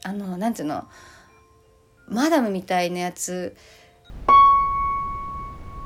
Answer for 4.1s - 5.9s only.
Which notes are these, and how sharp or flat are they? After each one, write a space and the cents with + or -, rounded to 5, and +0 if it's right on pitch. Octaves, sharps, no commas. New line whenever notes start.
C#6 +5